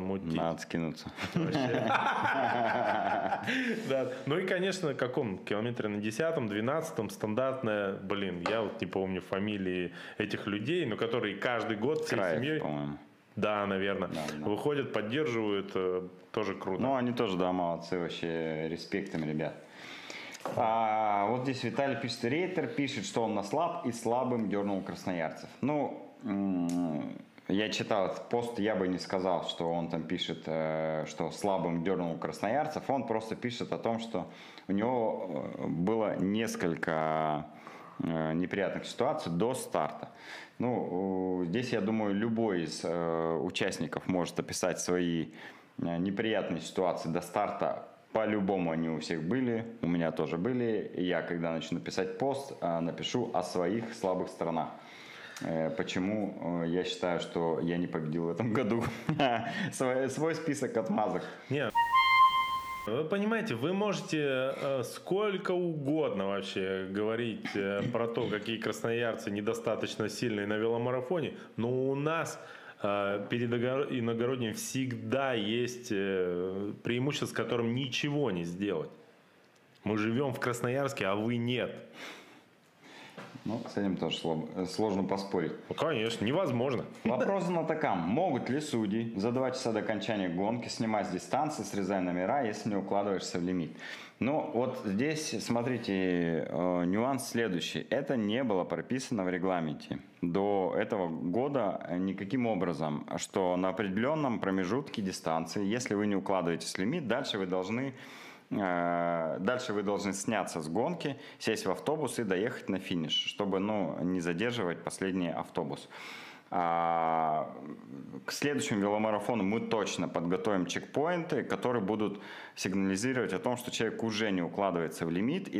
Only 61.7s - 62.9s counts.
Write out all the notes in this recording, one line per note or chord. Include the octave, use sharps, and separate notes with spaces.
A#5
C6